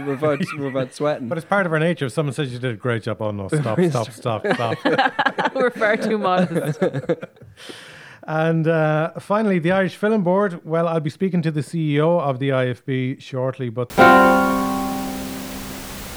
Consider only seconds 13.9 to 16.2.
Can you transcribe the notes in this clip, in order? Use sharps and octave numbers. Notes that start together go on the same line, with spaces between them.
G3 C4 F4 F#4